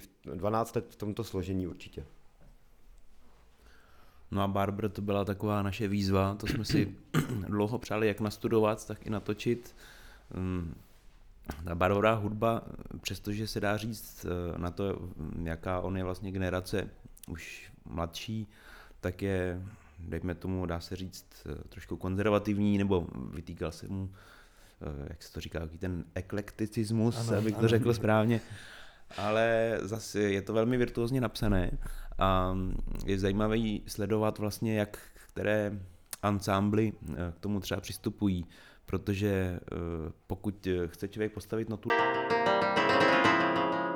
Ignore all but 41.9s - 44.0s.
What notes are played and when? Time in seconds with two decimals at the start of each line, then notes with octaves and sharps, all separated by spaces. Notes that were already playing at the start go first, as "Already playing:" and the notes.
Already playing: A#3 E4 G4
41.99 C3
42.14 C3
42.30 A#3
42.46 G3
42.61 G3
42.76 C#3 C4 E4
42.89 C#3 C4
43.00 C4 E4
43.08 G#3 C#4 F4
43.24 F3 C4 E4
43.40 C#3
43.56 C#3
43.72 G#3